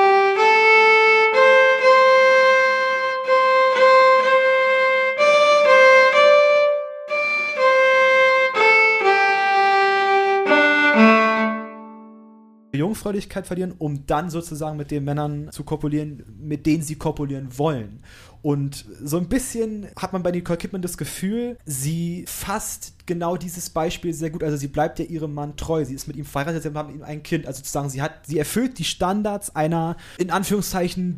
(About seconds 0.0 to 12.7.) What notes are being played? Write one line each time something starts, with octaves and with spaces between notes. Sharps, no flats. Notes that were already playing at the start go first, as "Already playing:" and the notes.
Already playing: G4
A4
C5
C5
C5
C5
C5
D5
C5
D5
D5
C5
A4
G4
D4
A3